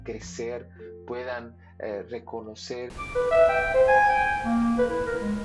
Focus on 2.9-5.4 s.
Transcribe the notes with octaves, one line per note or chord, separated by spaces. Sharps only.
D6
B4
E5
G5
C5
G#5
G5
A#3
B4
E4
A#4
G#3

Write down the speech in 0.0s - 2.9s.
crecer, puedan eh, reconocer